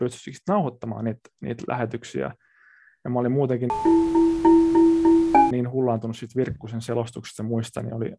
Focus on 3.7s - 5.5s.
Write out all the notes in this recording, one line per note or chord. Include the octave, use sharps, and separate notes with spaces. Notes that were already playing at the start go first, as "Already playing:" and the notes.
Already playing: G#4 A5
E4
E4
E4
E4
E4
C#4 G#5